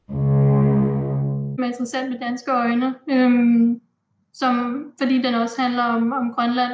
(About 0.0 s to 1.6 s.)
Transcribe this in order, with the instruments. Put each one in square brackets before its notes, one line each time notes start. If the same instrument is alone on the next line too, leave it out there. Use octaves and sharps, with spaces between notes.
[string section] C#2